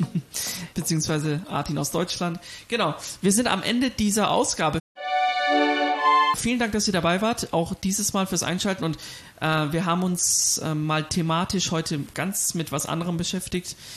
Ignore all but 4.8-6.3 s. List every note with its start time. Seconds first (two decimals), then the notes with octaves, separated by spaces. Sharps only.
5.00 D5 F#5
5.49 D4 F#4 A4
5.96 A5 C6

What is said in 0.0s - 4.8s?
beziehungsweise Artin aus Deutschland. Genau, wir sind am Ende dieser Ausgabe.